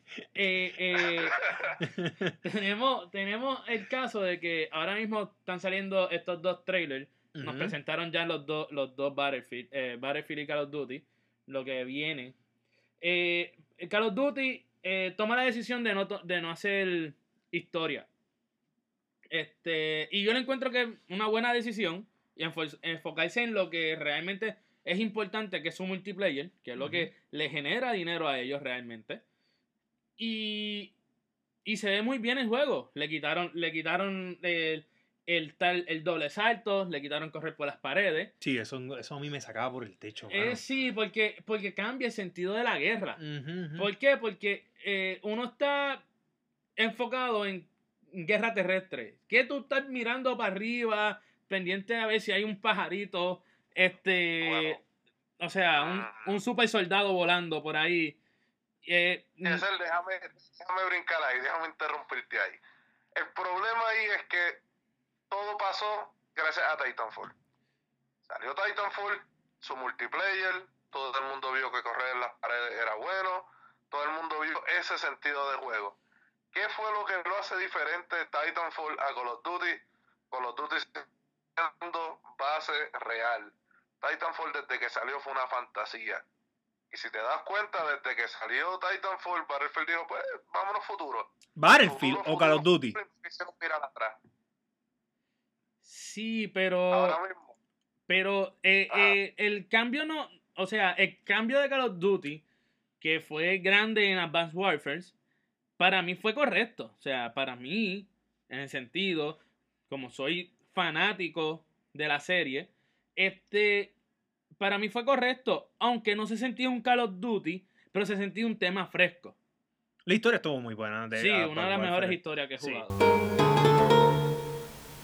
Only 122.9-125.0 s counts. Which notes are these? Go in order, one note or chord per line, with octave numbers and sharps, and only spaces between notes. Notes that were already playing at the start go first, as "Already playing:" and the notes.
Already playing: G2
G#3 A#4
D3 G#4
G#4
A4
D2
A#4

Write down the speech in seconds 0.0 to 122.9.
eh, eh, tenemos, tenemos el caso de que ahora mismo están saliendo estos dos trailers. Nos presentaron ya los, dos los dos Battlefield, eh, Battlefield y Call of Duty, lo que viene. Call of Duty eh, toma la decisión de no, de no hacer historia. Este, y yo le encuentro que es una buena decisión y enfo- enfocarse en lo que realmente es importante, que es su multiplayer, que es lo que le genera dinero a ellos realmente. Y, y se ve muy bien el juego. Le quitaron, le quitaron el, el tal, el doble salto, le quitaron correr por las paredes. Sí, eso, eso a mí me sacaba por el techo. Eh, sí, porque, porque cambia el sentido de la guerra. ¿Por qué? Porque eh, uno está enfocado en guerra terrestre. Que tú estás mirando para arriba, pendiente a ver si hay un pajarito, este, Bueno. o sea, un, un super soldado volando por ahí. Eh, Eliezer, déjame, déjame brincar ahí, déjame interrumpirte ahí. El problema ahí es que todo pasó gracias a Titanfall. Salió Titanfall, su multiplayer, todo el mundo vio que correr en las paredes era bueno, todo el mundo vio ese sentido de juego. ¿Qué fue lo que lo hace diferente Titanfall a Call of Duty? Call of Duty base real. Titanfall desde que salió fue una fantasía. Y si te das cuenta, desde que salió Titanfall, Battlefield dijo, pues vámonos futuro. Battlefield Futuro, o Call of Duty. atrás. sí, pero... Ahora mismo. Pero eh, Ah. eh, el cambio no, o sea, el cambio de Call of Duty, que fue grande en Advanced Warfare, para mí fue correcto. O sea, para mí, en el sentido, como soy fanático de la serie, este, para mí fue correcto, aunque no se sentía un Call of Duty, pero se sentía un tema fresco. La historia estuvo muy buena. de sí, una de las mejores historias que he Sí, jugado.